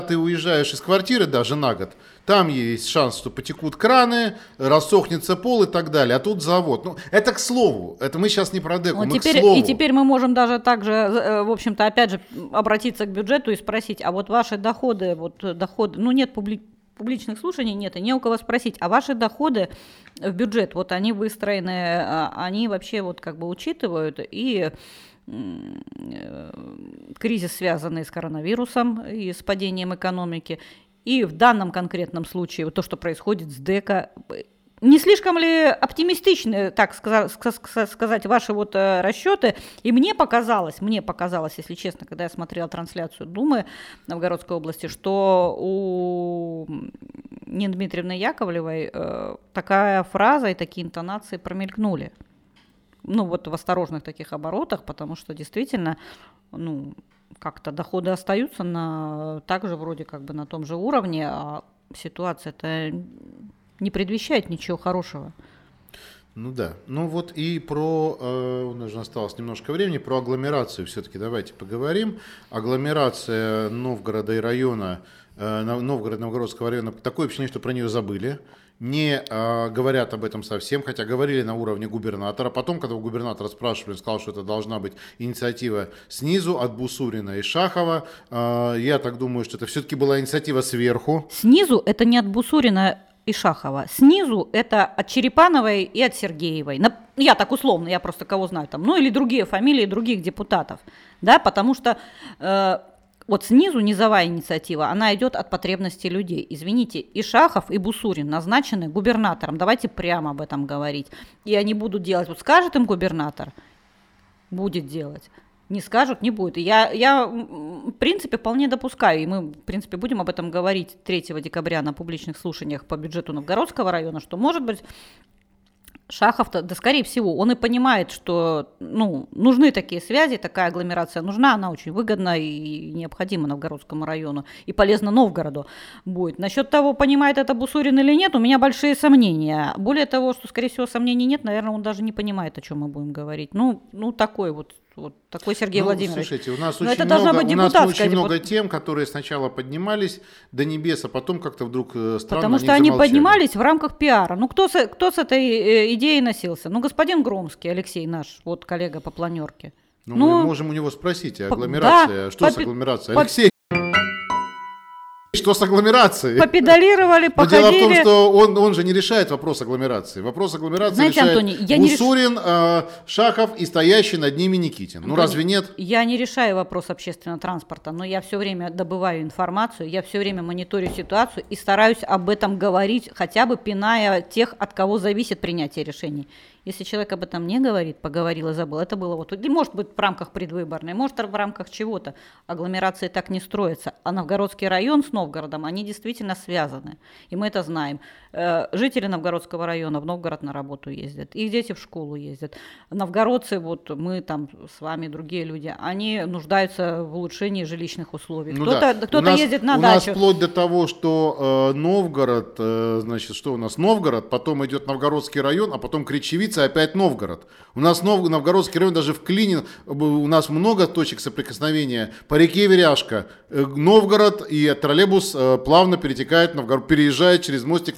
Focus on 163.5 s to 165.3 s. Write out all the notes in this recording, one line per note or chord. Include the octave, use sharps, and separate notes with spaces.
F3 D7
E6 F#6 B6 C#7 F7
B5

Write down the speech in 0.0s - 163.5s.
ты уезжаешь из квартиры даже на год, там есть шанс, что потекут краны, рассохнется пол и так далее. А тут завод. Ну, это к слову. Это мы сейчас не про деку, Вот мы теперь, к слову. и теперь мы можем даже также, э, в общем-то, опять же, обратиться к бюджету и спросить, а вот ваши доходы, вот э, доходы, ну нет публи- публичных слушаний, нет, и не у кого спросить, а ваши доходы в бюджет, вот они выстроены, а, они вообще вот как бы учитывают и э, кризис, связанный с коронавирусом и с падением экономики, и в данном конкретном случае вот то, что происходит с ДЭКа, не слишком ли оптимистичны, так сказа- ска- ска- сказать, ваши вот э, расчеты? И мне показалось, мне показалось, если честно, когда я смотрела трансляцию Думы Новгородской области, что у Нины Дмитриевны Яковлевой э, такая фраза и такие интонации промелькнули. Ну, вот в осторожных таких оборотах, потому что действительно, ну, как-то доходы остаются на также вроде как бы на том же уровне, а ситуация-то не предвещает ничего хорошего. Ну да. Ну вот и про, э, у нас же осталось немножко времени, про агломерацию все-таки давайте поговорим. Агломерация Новгорода и района, э, Новгород, Новгородского района, такое ощущение, что про нее забыли не э, говорят об этом совсем, хотя говорили на уровне губернатора. Потом, когда у губернатора спрашивали, он сказал, что это должна быть инициатива снизу, от Бусурина и Шахова. Э, я так думаю, что это все-таки была инициатива сверху. Снизу это не от Бусурина и Шахова. Снизу это от Черепановой и от Сергеевой. Я так условно, я просто кого знаю там. Ну или другие фамилии других депутатов. Да, потому что... Э, вот снизу низовая инициатива, она идет от потребностей людей. Извините, и Шахов, и Бусурин назначены губернатором. Давайте прямо об этом говорить. И они будут делать. Вот скажет им губернатор, будет делать. Не скажут, не будет. Я, я, в принципе, вполне допускаю, и мы, в принципе, будем об этом говорить 3 декабря на публичных слушаниях по бюджету Новгородского района, что, может быть, Шахов-то, да, скорее всего, он и понимает, что ну, нужны такие связи, такая агломерация нужна, она очень выгодна и необходима Новгородскому району, и полезна Новгороду будет. Насчет того, понимает это Бусурин или нет, у меня большие сомнения. Более того, что, скорее всего, сомнений нет, наверное, он даже не понимает, о чем мы будем говорить. Ну, ну такой вот вот такой Сергей ну, Владимирович. Слушайте, у нас, очень много, быть у нас очень много тем, которые сначала поднимались до небес, а потом как-то вдруг э, странно Потому что они, они поднимались в рамках пиара. Ну, кто с, кто с этой э, идеей носился? Ну, господин Громский, Алексей наш, вот коллега по планерке. Ну, ну, мы можем у него спросить, а агломерация, да, что по, с агломерацией? По, Алексей,